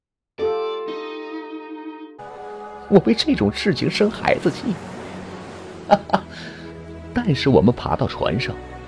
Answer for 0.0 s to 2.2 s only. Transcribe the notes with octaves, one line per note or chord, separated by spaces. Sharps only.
F4 G4 A4 D5
D#4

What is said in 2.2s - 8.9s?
我为这种事情生孩子气。但是我们爬到船上，